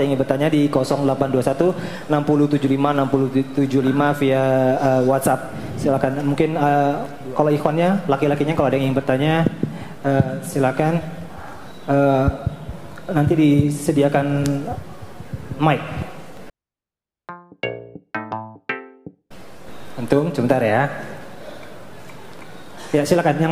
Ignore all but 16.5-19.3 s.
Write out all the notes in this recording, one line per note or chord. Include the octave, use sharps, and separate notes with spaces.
F3
A#1 C#5 F#5
A2 A3 D#4
A2
C4 F4 G4 A4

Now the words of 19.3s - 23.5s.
Antum, sebentar ya. Ya silakan, yang